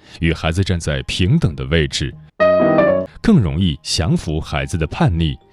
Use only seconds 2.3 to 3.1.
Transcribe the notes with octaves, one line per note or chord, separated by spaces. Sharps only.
F#2 D#5
D#3 G3 B3 E4
F#2 D5
C#5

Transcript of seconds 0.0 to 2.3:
与孩子站在平等的位置，